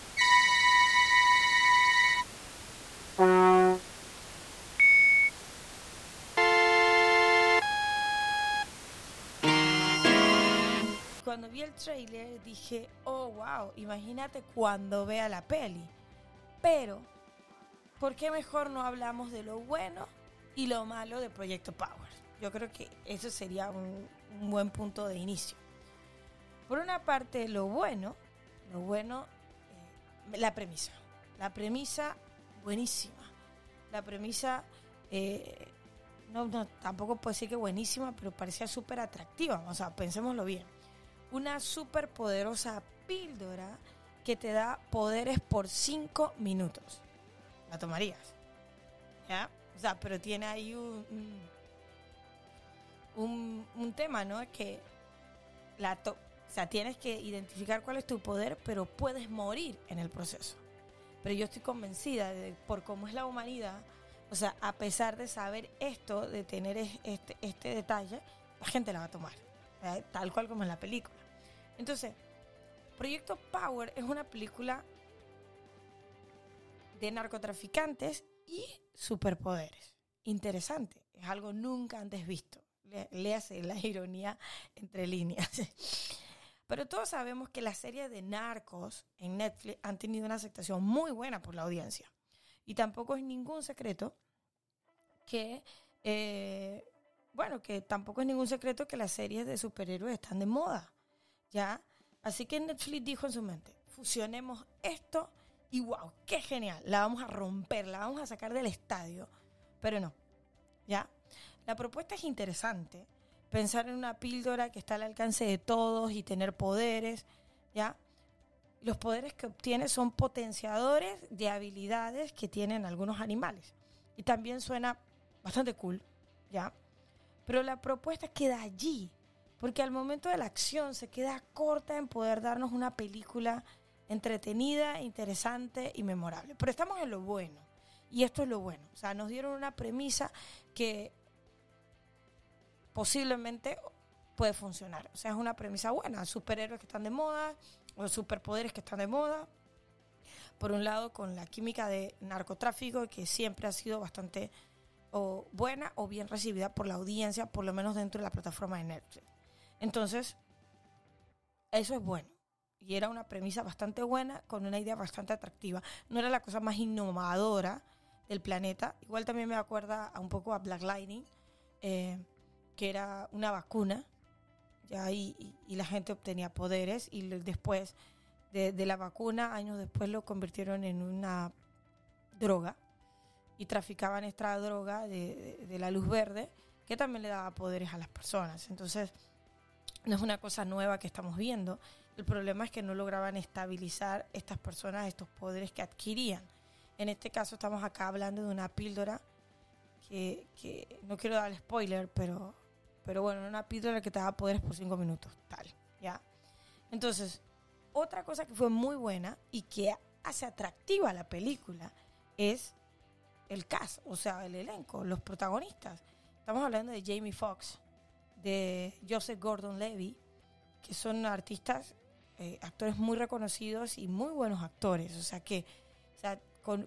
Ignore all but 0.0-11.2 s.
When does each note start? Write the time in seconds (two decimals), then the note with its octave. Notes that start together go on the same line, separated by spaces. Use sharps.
0.17 B5 A#6 B6 C#7
3.18 F#3
4.80 C#7
6.37 F4 A4 C6
7.62 G#5
9.44 D#3 F#4 A#5 C6 D6 F6
10.05 G#3 A#3 B3 E4 G4 C#5 E5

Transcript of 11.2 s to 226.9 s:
cuando vi el trailer dije, "Oh, wow, imagínate cuando vea la peli." Pero ¿por qué mejor no hablamos de lo bueno y lo malo de Proyecto Power? Yo creo que eso sería un, buen punto de inicio. Por una parte, lo bueno, lo bueno, eh, la premisa. La premisa, buenísima. La premisa, eh, no, tampoco puedo decir que buenísima, pero parecía súper atractiva. O sea, pensémoslo bien. Una súper poderosa píldora que te da poderes por cinco minutos. ¿La tomarías? ¿Ya? O sea, pero tiene ahí un un, tema, ¿no? Es que la o sea, tienes que identificar cuál es tu poder, pero puedes morir en el proceso. Pero yo estoy convencida de por cómo es la humanidad, o sea, a pesar de saber esto, de tener este, este detalle, la gente la va a tomar, tal cual como en la película. Entonces, Proyecto Power es una película de narcotraficantes y superpoderes. Interesante, es algo nunca antes visto le, hace la ironía entre líneas. Pero todos sabemos que las series de narcos en Netflix han tenido una aceptación muy buena por la audiencia. Y tampoco es ningún secreto que, eh, bueno, que tampoco es ningún secreto que las series de superhéroes están de moda. ¿Ya? Así que Netflix dijo en su mente, fusionemos esto y wow, qué genial, la vamos a romper, la vamos a sacar del estadio. Pero no, ¿ya? La propuesta es interesante. Pensar en una píldora que está al alcance de todos y tener poderes, ¿ya? Los poderes que obtiene son potenciadores de habilidades que tienen algunos animales. Y también suena bastante cool, ¿ya? Pero la propuesta queda allí, porque al momento de la acción se queda corta en poder darnos una película entretenida, interesante y memorable. Pero estamos en lo bueno. Y esto es lo bueno. O sea, nos dieron una premisa que posiblemente puede funcionar. O sea, es una premisa buena. Superhéroes que están de moda o superpoderes que están de moda. Por un lado, con la química de narcotráfico, que siempre ha sido bastante o buena o bien recibida por la audiencia, por lo menos dentro de la plataforma de Netflix. Entonces, eso es bueno. Y era una premisa bastante buena, con una idea bastante atractiva. No era la cosa más innovadora del planeta. Igual también me acuerda un poco a Black Lightning. Eh, que era una vacuna, ya y, la gente obtenía poderes y después de, la vacuna, años después lo convirtieron en una droga y traficaban esta droga de, la luz verde que también le daba poderes a las personas. Entonces, no es una cosa nueva que estamos viendo. El problema es que no lograban estabilizar estas personas estos poderes que adquirían. En este caso estamos acá hablando de una píldora que, que no quiero dar spoiler, pero pero bueno, una píldora que te da poderes por cinco minutos, tal, ¿ya? Entonces, otra cosa que fue muy buena y que hace atractiva la película es el cast, o sea, el elenco, los protagonistas. Estamos hablando de Jamie Foxx, de Joseph Gordon-Levy, que son artistas, eh, actores muy reconocidos y muy buenos actores. O sea que, o sea, con,